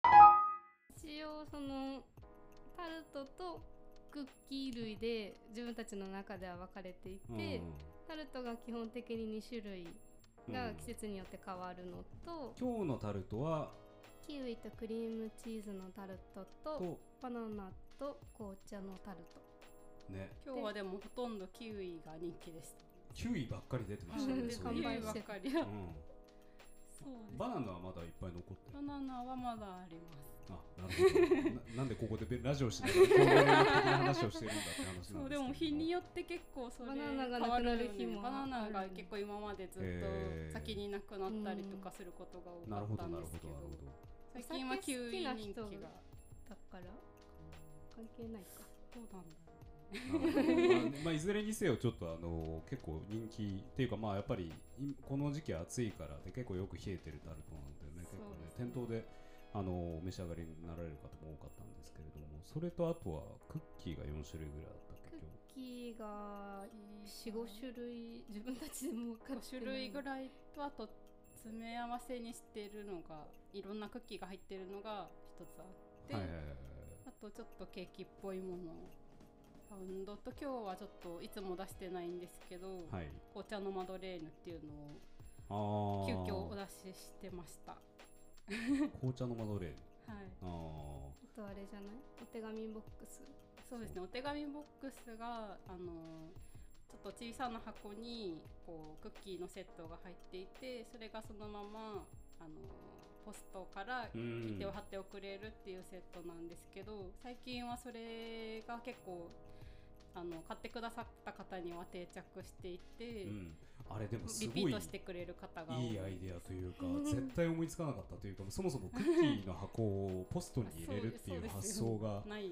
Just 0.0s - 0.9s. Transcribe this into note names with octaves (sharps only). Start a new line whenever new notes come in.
B5
G#5
D#6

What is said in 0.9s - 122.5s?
一応そのタルトとクッキー類で自分たちの中では分かれていて、うん タルトが基本的に2種類 が季節によって変わるのと、今日のタルトは？キウイとクリームチーズのタルトととバナナと紅茶のタルト。ね。今日はでもほとんどキウイが人気でした。キウイばっかり出てましたうん。ね完売ばっかり。うんバナナはまだいっぱい残ってる。バナナはまだあります。あなるほど。な なんでここでべラジオしながら的な話をしてるんだって話なんですけど。そうでも日によって結構それバナナが変わなくなる日もバナナがある結構今までずっと先になくなったりとかすることが多なるほかったど。なん。るほですけどどなるほど。最近はキウイ人気が。だから関係ないか。どうなんだまあまあいずれにせよちょっとあの結構人気っていうかまあやっぱりいこの時期暑いからで結構よく冷えてるタルトなんでね。結構ね店頭で あのお召し上がりになられる方も多かったんですけれどもそれとあとはクッキーが4種類ぐらいだったっけクッ今キーがう45種類自分たちでも分かって5種類ぐいらいとあと 詰め合わせにしてるのがいろんなクッキーが入ってるのが一つあって、日はいはいはいはい。あとちょっとケーキっぽいものパウンドと今日はちょっといつも出してないんですけど、はい。紅茶のマドレーヌっていうのを急遽お出ししてました。紅茶のマドレーヌ。はい。あとあれじゃない？お手紙ボックス。そうですね。お手紙ボックスがあのちょっと小さな箱にこうクッキーのセットが入っていてそれがそのままあのポストからうん切手を貼って送れるっていうセットなんですけど最近はそれが結構あの買ってくださった方には定着していて、うん、あれでもすリピートしてくれる方が多い。いアイデアというか絶対思いつかなかったというかそもそもクッキーの箱をポストに入れるっていう発想が